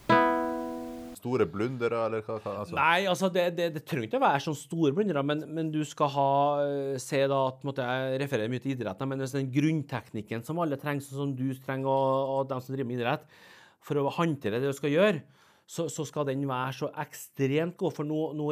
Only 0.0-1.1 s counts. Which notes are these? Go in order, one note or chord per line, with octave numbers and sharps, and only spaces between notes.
B3 E4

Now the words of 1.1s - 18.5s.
store blundere, eller hva? altså? Nei, altså det, det, det trenger ikke å være sånne store blundere, men, men du skal ha eh, Se da at måtte Jeg refererer mye til idrett, men hvis den grunnteknikken som alle trenger, sånn som du trenger, og, og de som driver med idrett, for å håndtere det du skal gjøre, så, så skal den være så ekstremt god. For nå, nå